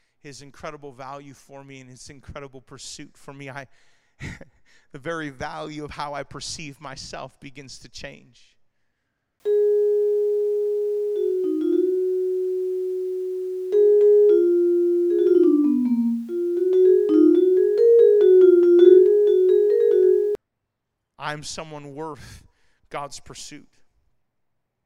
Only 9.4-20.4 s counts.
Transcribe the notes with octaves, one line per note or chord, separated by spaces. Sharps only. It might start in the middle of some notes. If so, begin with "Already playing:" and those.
G#4
F#4
D#4
F4
F#4
G#4
G#4
F4
G#4
F#4
F4
D#4
D4
B3
A#3
F4
F#4
F#4
G#4
D#4
F4
F#4
G#4
A#4
G#4
F#4
F4
F4
F#4
G#4
G#4
F#4
G#4
A#4
G#4
F#4
G#4